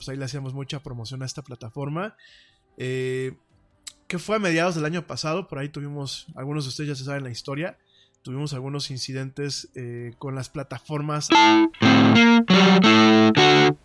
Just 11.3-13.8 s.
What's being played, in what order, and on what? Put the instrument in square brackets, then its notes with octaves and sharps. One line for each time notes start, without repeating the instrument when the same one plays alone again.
[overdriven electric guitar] E4 A5
A2 C4
A#3
F#3 G3
A3 E4
D3 F#4